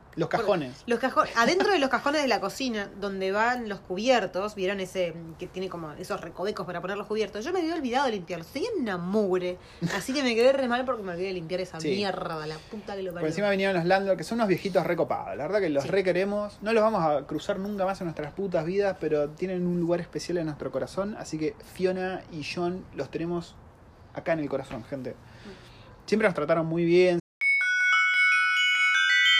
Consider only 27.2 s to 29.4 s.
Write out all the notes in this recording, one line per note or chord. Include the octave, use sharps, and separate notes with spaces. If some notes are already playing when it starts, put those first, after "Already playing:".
C#7
F#6
F#6
E6
C#7
D#7
F#7
C#7
G6
B6
G7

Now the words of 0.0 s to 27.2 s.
Los cajones. los cajones. Adentro de los cajones de la cocina, donde van los cubiertos, vieron ese que tiene como esos recovecos para poner los cubiertos. Yo me había olvidado de limpiarlos. Tenía una mugre. Así que me quedé re mal porque me olvidé de limpiar esa Sí. mierda, la puta que lo Por encima vinieron los landlords, que son unos viejitos recopados. La verdad que los Sí. requeremos. No los vamos a cruzar nunca más en nuestras putas vidas, pero tienen un lugar especial en nuestro corazón. Así que Fiona y John los tenemos acá en el corazón, gente. Siempre nos trataron muy bien.